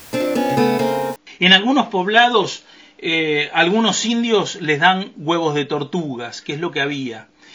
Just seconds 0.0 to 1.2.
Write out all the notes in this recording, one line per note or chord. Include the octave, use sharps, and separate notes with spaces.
C4 D4
F2
B3 C#4
C#3
A3 B3
C#3 A#3 C4